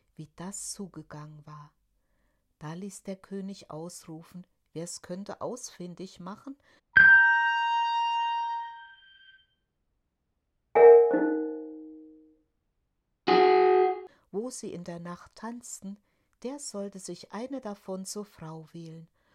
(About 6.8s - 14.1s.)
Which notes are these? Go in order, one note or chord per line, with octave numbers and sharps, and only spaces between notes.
A#5 G6
A#4 C#5 E5 F#5 G#5
D#4 C5
F#4 G#4